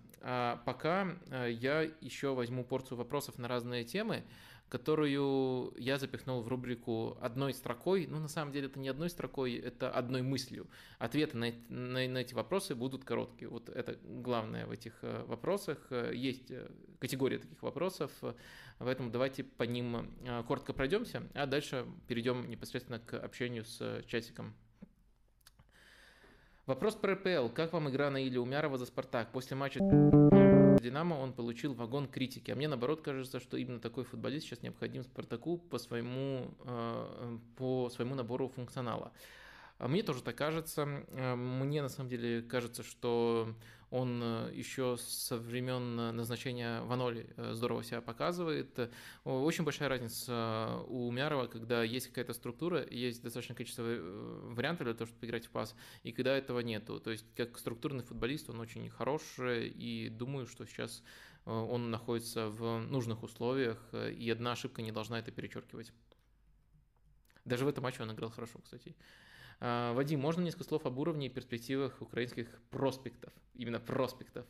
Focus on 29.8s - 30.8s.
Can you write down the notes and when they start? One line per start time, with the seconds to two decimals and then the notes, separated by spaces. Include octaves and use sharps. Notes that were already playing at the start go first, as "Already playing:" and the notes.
Already playing: G3
29.92 D3
30.13 D3
30.32 C#3 G3
30.52 C#3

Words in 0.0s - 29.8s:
А пока э, я еще возьму порцию вопросов на разные темы которую я запихнул в рубрику одной строкой. Ну, на самом деле, это не одной строкой, это одной мыслью. Ответы на, на, на эти вопросы будут короткие. Вот это главное в этих э, вопросах. Э, есть э, категория таких вопросов, поэтому давайте по ним коротко пройдемся, а дальше перейдем непосредственно к общению с чатиком. Вопрос про РПЛ. Как вам игра на Иле Умярова за «Спартак»? После матча